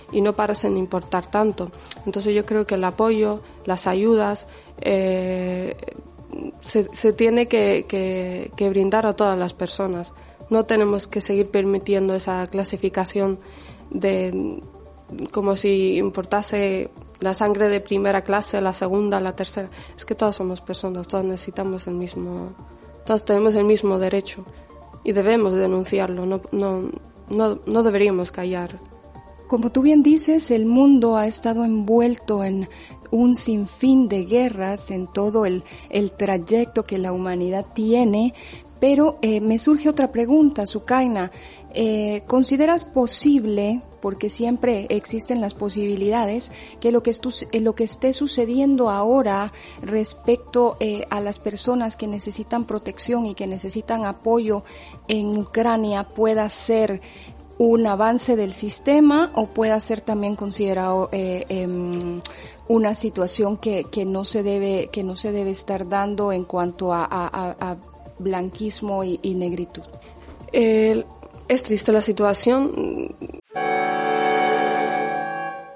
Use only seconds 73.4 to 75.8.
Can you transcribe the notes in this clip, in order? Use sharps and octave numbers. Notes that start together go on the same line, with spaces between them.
D2 E3 A4 C#5 F#5 G5